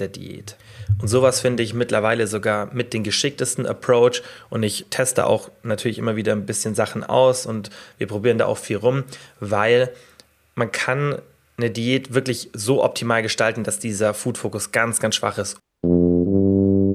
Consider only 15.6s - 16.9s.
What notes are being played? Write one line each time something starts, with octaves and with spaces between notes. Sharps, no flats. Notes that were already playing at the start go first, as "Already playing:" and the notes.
F2
G2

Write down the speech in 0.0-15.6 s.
der Diät. Und sowas finde ich mittlerweile sogar mit den geschicktesten Approach. Und ich teste auch natürlich immer wieder ein bisschen Sachen aus und wir probieren da auch viel rum, weil man kann eine Diät wirklich so optimal gestalten, dass dieser Food-Fokus ganz, ganz schwach ist.